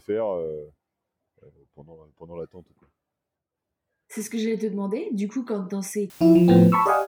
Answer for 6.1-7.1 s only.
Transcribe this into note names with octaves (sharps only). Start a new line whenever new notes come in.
F3 E4
F3
A2 F3 B3 C4
A5 B5 C#6 E6
G4 D5 D#5 F5 F#5 G#5